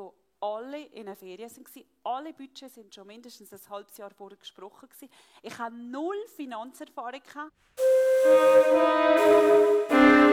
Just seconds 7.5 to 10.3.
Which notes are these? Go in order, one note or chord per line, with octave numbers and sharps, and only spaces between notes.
C5
D#4
D#4 E4
G#4
C4 D4 G#4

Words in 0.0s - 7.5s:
wo alle in den Ferien waren. Alle Budgets sind schon mindestens ein halbes Jahr vorher gesprochen. Ich hatte null Finanzerfahrung.